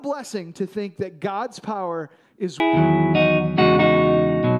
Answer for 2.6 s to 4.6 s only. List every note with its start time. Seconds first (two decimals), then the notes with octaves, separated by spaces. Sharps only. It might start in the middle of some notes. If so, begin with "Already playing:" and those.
Already playing: E4 G#4
2.73 E2 D#3 F#3
3.15 D#4 F#4
3.58 E2 C#3 G#3 D#4 F#4
3.79 D#4 F#4
4.44 B2 F#3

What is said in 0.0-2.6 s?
blessing to think that God's power is